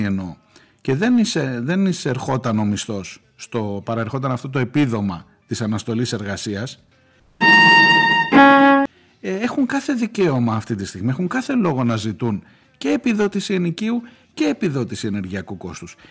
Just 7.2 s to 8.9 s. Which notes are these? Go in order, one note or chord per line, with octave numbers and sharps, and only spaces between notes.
A#5
C#4